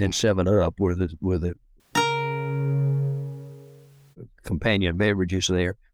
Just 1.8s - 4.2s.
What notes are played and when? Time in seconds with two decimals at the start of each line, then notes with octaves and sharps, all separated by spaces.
1.95 C#3 A#4 A#5